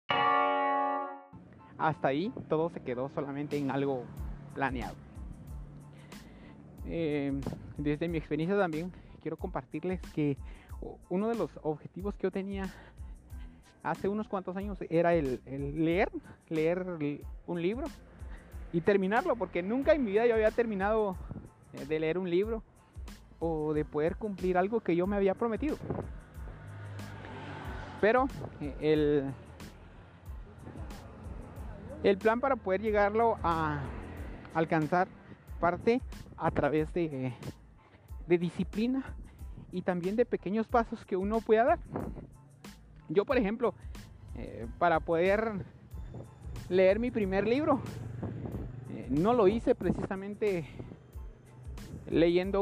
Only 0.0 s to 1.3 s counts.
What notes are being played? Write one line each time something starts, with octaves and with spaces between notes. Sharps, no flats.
C#4 F#4 A#4 D5